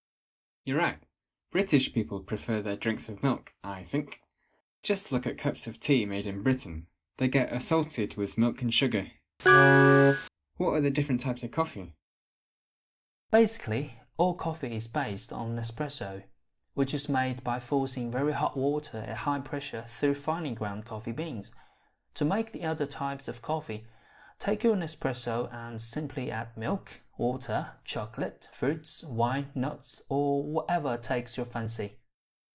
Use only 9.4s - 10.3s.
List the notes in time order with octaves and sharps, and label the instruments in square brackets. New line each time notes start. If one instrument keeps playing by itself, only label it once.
[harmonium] C#3 [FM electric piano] F#4 D6 [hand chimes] F#6 G#6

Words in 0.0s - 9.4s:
You're right. British people prefer their drinks with milk, I think. Just look at cups of tea made in Britain. They get assaulted with milk and sugar.